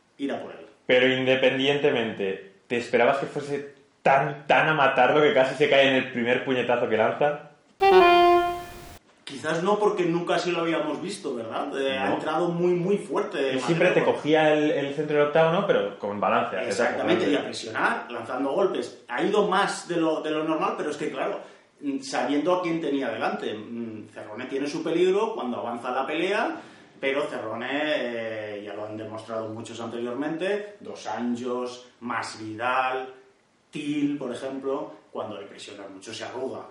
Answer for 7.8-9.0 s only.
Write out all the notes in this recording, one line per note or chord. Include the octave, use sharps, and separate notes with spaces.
G4
F#3
F4